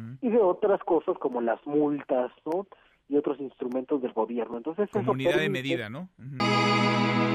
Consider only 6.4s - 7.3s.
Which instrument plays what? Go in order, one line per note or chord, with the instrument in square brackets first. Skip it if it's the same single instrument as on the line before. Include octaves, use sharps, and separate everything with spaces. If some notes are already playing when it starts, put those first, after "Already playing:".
Already playing: [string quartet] B2 G#3 B3 E4 G#4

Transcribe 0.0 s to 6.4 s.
y de otras cosas como las multas, ¿no? Y otros instrumentos del gobierno. Entonces, Comunidad de medida, ¿no?